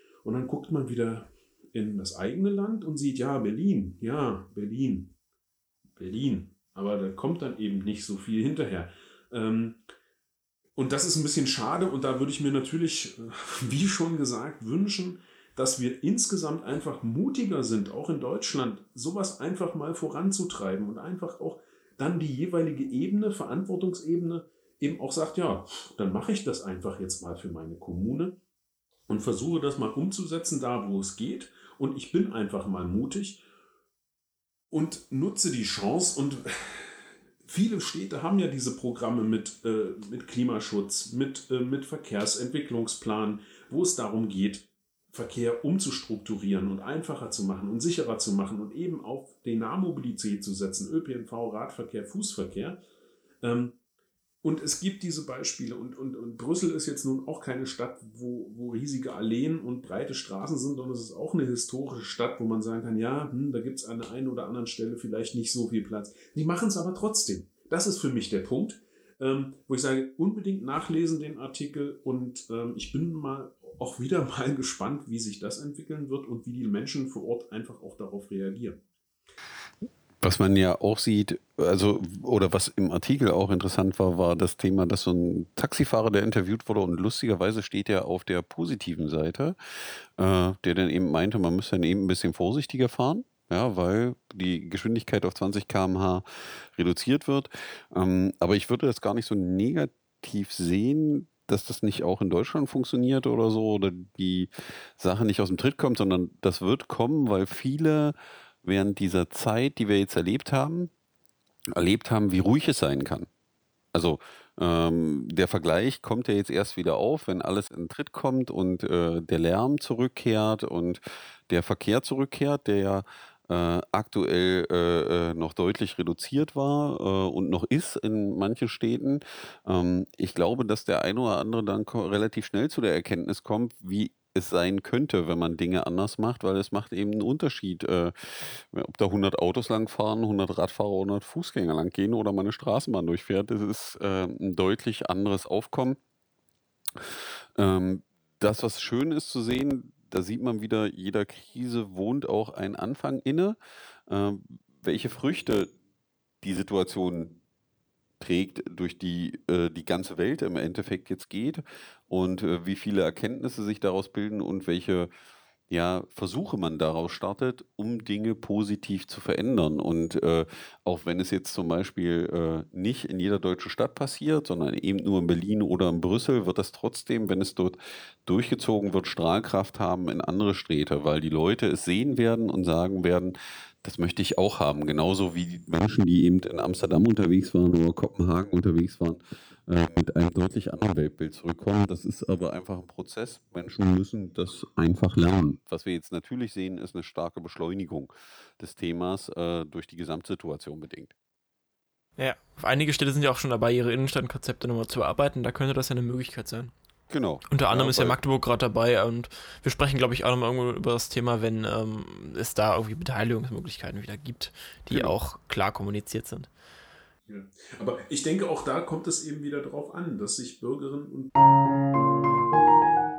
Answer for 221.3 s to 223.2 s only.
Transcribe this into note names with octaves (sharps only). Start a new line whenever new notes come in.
C#3 A#5
C#3
A#2 C6
A#2 C6
C6
D#3 G#5
A#5
D#3 G#5
F#5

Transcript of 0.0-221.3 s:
Und dann guckt man wieder in das eigene Land und sieht, ja, Berlin, ja, Berlin, Berlin, aber da kommt dann eben nicht so viel hinterher. Ähm, und das ist ein bisschen schade und da würde ich mir natürlich, äh, wie schon gesagt, wünschen, dass wir insgesamt einfach mutiger sind, auch in Deutschland, sowas einfach mal voranzutreiben und einfach auch dann die jeweilige Ebene, Verantwortungsebene, eben auch sagt, ja, dann mache ich das einfach jetzt mal für meine Kommune und versuche das mal umzusetzen, da wo es geht. Und ich bin einfach mal mutig und nutze die Chance und viele Städte haben ja diese Programme mit, äh, mit Klimaschutz, mit, äh, mit Verkehrsentwicklungsplan, wo es darum geht, Verkehr umzustrukturieren und einfacher zu machen und sicherer zu machen und eben auf die Nahmobilität zu setzen, ÖPNV, Radverkehr, Fußverkehr. Ähm, und es gibt diese Beispiele und, und, und Brüssel ist jetzt nun auch keine Stadt, wo, wo riesige Alleen und breite Straßen sind, sondern es ist auch eine historische Stadt, wo man sagen kann, ja, hm, da gibt es an der einen oder anderen Stelle vielleicht nicht so viel Platz. Die machen es aber trotzdem. Das ist für mich der Punkt, ähm, wo ich sage, unbedingt nachlesen den Artikel und ähm, ich bin mal auch wieder mal gespannt, wie sich das entwickeln wird und wie die Menschen vor Ort einfach auch darauf reagieren. Was man ja auch sieht, also, oder was im Artikel auch interessant war, war das Thema, dass so ein Taxifahrer, der interviewt wurde und lustigerweise steht er auf der positiven Seite, äh, der dann eben meinte, man müsse dann eben ein bisschen vorsichtiger fahren. Ja, weil die Geschwindigkeit auf 20 km/h reduziert wird. Ähm, aber ich würde das gar nicht so negativ sehen, dass das nicht auch in Deutschland funktioniert oder so, oder die Sache nicht aus dem Tritt kommt, sondern das wird kommen, weil viele während dieser Zeit, die wir jetzt erlebt haben, erlebt haben, wie ruhig es sein kann. Also ähm, der Vergleich kommt ja jetzt erst wieder auf, wenn alles in Tritt kommt und äh, der Lärm zurückkehrt und der Verkehr zurückkehrt, der ja äh, aktuell äh, äh noch deutlich reduziert war äh, und noch ist in manchen Städten. Ähm, ich glaube, dass der eine oder andere dann relativ schnell zu der Erkenntnis kommt, wie es sein könnte, wenn man Dinge anders macht, weil es macht eben einen Unterschied, äh, ob da 100 Autos langfahren, 100 Radfahrer, 100 Fußgänger lang gehen oder man eine Straßenbahn durchfährt. Das ist äh, ein deutlich anderes Aufkommen. Ähm, das, was schön ist zu sehen, da sieht man wieder, jeder Krise wohnt auch ein Anfang inne. Äh, welche Früchte die Situation trägt, durch die äh, die ganze Welt im Endeffekt jetzt geht und äh, wie viele Erkenntnisse sich daraus bilden und welche ja, Versuche man daraus startet, um Dinge positiv zu verändern. Und äh, auch wenn es jetzt zum Beispiel äh, nicht in jeder deutschen Stadt passiert, sondern eben nur in Berlin oder in Brüssel, wird das trotzdem, wenn es dort durchgezogen wird, Strahlkraft haben in andere Städte, weil die Leute es sehen werden und sagen werden, das möchte ich auch haben. Genauso wie die Menschen, die eben in Amsterdam unterwegs waren oder Kopenhagen unterwegs waren, äh, mit einem deutlich anderen Weltbild zurückkommen. Das ist aber einfach ein Prozess. Menschen müssen das einfach lernen. Was wir jetzt natürlich sehen, ist eine starke Beschleunigung des Themas äh, durch die Gesamtsituation bedingt. Ja, auf einige Städte sind ja auch schon dabei, ihre Innenstadtkonzepte nochmal zu bearbeiten. Da könnte das ja eine Möglichkeit sein. Genau. Unter anderem Ja, ist ja Magdeburg gerade dabei und wir sprechen, glaube ich, auch nochmal irgendwo über das Thema, wenn ähm, es da irgendwie Beteiligungsmöglichkeiten wieder gibt, die Genau. auch klar kommuniziert sind. Ja. Aber ich denke, auch da kommt es eben wieder darauf an, dass sich Bürgerinnen und